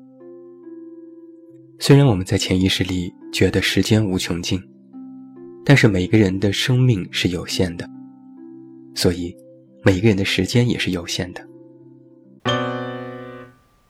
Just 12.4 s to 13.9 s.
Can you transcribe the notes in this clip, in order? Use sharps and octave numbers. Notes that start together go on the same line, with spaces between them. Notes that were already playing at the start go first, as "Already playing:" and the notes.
B2 C4 D5 G7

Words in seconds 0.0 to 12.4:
虽然我们在潜意识里觉得时间无穷尽，但是每个人的生命是有限的，所以每个人的时间也是有限的。